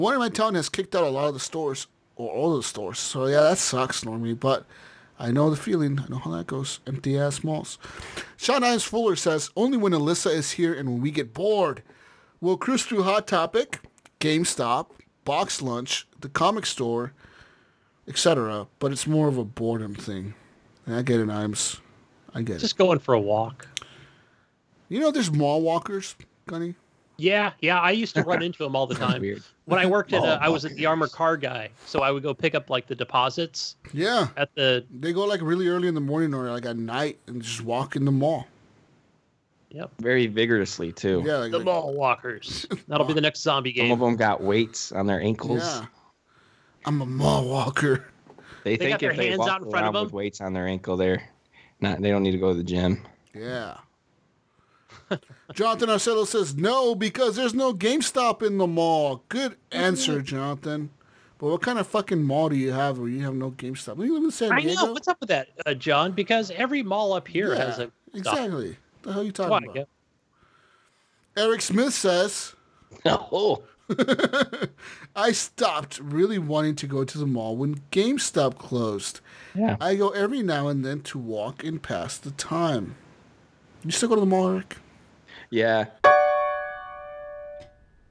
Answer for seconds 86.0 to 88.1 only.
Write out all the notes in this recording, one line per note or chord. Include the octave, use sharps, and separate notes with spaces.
D5 F#5 C#6 G#6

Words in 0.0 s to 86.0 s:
one in my town has kicked out a lot of the stores or all the stores. So yeah, that sucks, Normie. But I know the feeling. I know how that goes. Empty ass malls. Sean Ives Fuller says only when Alyssa is here and when we get bored. We'll cruise through Hot Topic, GameStop, Box Lunch, the comic store, etc. But it's more of a boredom thing. And I get it, Imes. I get it. Just going for a walk. You know, there's mall walkers, Gunny. Yeah, yeah. I used to run into them all the time. Weird. When I worked at, a, oh, I was at the armored car guy, so I would go pick up like the deposits Yeah, at the. they go like really early in the morning or like at night and just walk in the mall. Yep. Very vigorously too. Yeah, like, The like- mall walkers. That'll be the next zombie game. Some of them got weights on their ankles. yeah. I'm a mall walker. They, They got think their if they hands walk out in front of around with weights on their ankle, they're not. They don't need to go to the gym. Yeah. Jonathan Arcelo says no because there's no GameStop in the mall. Good answer, Jonathan. But what kind of fucking mall do you have where you have no GameStop? You live in San I Diego? know. What's up with that, uh, John? Because every mall up here yeah, has a. exactly. The hell are you talking about? Eric Smith says Oh, I stopped really wanting to go to the mall when GameStop closed. yeah. I go every now and then to walk and pass the time. You still go to the mall, Eric? Yeah,